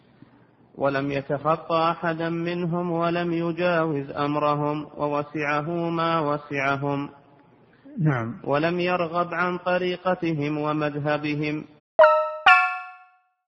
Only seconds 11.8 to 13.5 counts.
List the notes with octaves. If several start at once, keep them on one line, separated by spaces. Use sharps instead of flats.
D#5 A#5 E6
F#5 C#6 F6 A6 D7 E7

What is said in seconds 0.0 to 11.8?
ولم يتخطى أحدا منهم ولم يجاوز أمرهم ووسعه ما وسعهم. نعم. ولم يرغب عن طريقتهم ومذهبهم